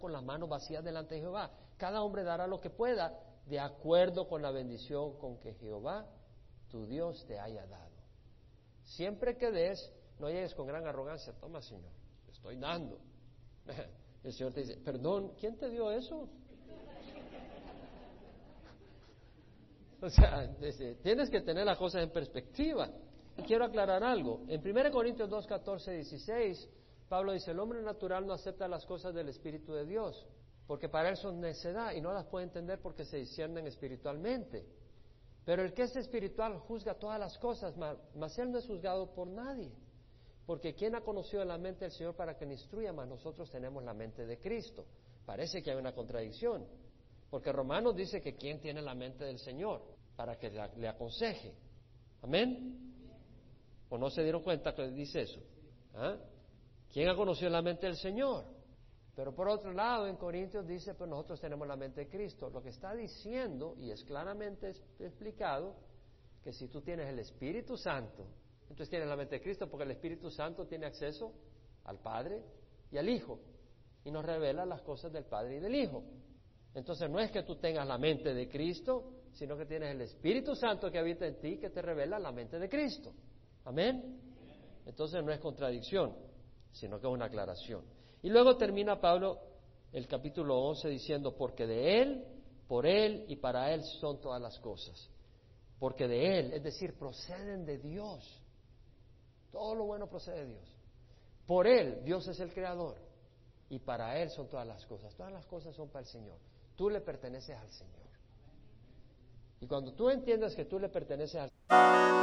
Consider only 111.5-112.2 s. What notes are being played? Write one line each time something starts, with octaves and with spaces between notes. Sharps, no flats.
F#3 B3 D4 F#4 D#5 F5
C#5 D#5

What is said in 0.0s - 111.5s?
con las manos vacías delante de Jehová. Cada hombre dará lo que pueda, de acuerdo con la bendición con que Jehová tu Dios te haya dado. Siempre que des, no llegues con gran arrogancia, toma Señor, estoy dando. El Señor te dice, perdón, ¿quién te dio eso? O sea, tienes que tener las cosas en perspectiva quiero aclarar algo. En 1 Corintios 2, 14, 16, Pablo dice, el hombre natural no acepta las cosas del Espíritu de Dios, porque para él son necedad y no las puede entender porque se disciernen espiritualmente. Pero el que es espiritual juzga todas las cosas, mas él no es juzgado por nadie. Porque ¿quién ha conocido la mente del Señor para que le instruya? Mas nosotros tenemos la mente de Cristo. Parece que hay una contradicción, porque Romanos dice que quién tiene la mente del Señor para que le aconseje. Amén. ¿O no se dieron cuenta que dice eso? ¿Ah? ¿Quién ha conocido la mente del Señor? Pero por otro lado, en Corintios dice, pues nosotros tenemos la mente de Cristo. Lo que está diciendo, y es claramente explicado, que si tú tienes el Espíritu Santo, entonces tienes la mente de Cristo, porque el Espíritu Santo tiene acceso al Padre y al Hijo, y nos revela las cosas del Padre y del Hijo. Entonces no es que tú tengas la mente de Cristo, sino que tienes el Espíritu Santo que habita en ti, que te revela la mente de Cristo. Amén. Entonces no es contradicción, sino que es una aclaración. Y luego termina Pablo el capítulo 11 diciendo, porque de Él, por Él y para Él son todas las cosas. Porque de Él, es decir, proceden de Dios. Todo lo bueno procede de Dios. Por Él, Dios es el creador. Y para Él son todas las cosas. Todas las cosas son para el Señor. Tú le perteneces al Señor. Y cuando tú entiendes que tú le perteneces al